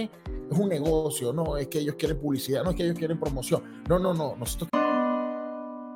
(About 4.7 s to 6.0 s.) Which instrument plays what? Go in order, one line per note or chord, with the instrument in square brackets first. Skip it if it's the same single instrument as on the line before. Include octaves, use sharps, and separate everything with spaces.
[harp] B3 D4 D#5 C6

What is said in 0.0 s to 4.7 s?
es un negocio, no, es que ellos quieren publicidad, no, es que ellos quieren promoción. No, no, no, nosotros